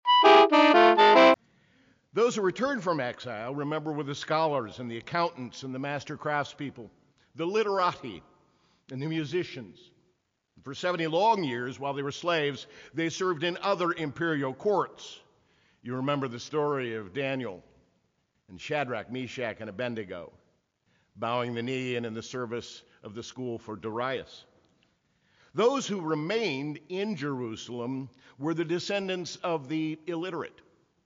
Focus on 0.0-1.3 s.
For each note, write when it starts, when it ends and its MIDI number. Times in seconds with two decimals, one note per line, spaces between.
0.08 0.22 83
0.24 0.41 64
0.24 0.41 67
0.24 0.41 68
0.52 0.71 62
0.52 0.71 63
0.74 0.90 57
0.74 0.90 65
0.98 1.11 56
0.98 1.11 81
1.15 1.29 60
1.15 1.29 64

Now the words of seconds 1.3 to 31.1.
Those who returned from exile, remember, were the scholars and the accountants and the master craftspeople the literati and the musicians, For 70 long years, while they were slaves, they served in other imperial courts. You remember the story of Daniel and Shadrach, Meshach, and Abednego bowing the knee and in the service of the school for Darius. Those who remained in Jerusalem were the descendants of the illiterate,